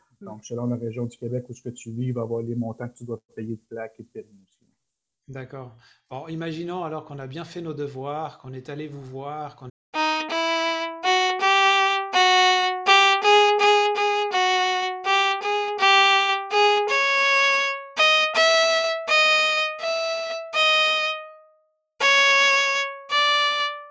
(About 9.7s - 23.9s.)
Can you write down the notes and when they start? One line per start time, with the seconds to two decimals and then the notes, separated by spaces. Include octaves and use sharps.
9.95 D#4
10.30 E4
11.04 F#4
11.41 G4
12.14 F#4
12.87 G4
13.23 G#4
13.60 G#4
13.96 G#4
14.32 F#4
15.06 G4
15.43 G#4
15.79 G4
16.52 G#4
16.89 C#5
17.98 D#5
18.35 E5
19.09 D#5
19.81 E5
20.54 D#5
22.01 C#5
23.11 D5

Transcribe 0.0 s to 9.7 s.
Hmm. Donc, selon la région du Québec où ce que tu vis, il va avoir les montants que tu dois payer de plaque et de permis aussi. D'accord. Bon, imaginons alors qu'on a bien fait nos devoirs, qu'on est allé vous voir, qu'on